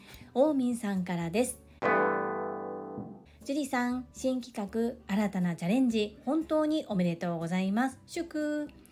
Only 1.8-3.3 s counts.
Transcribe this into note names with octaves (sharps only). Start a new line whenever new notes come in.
G2 D3 E3 A3 B3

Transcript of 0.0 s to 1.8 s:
オーミンさんからです。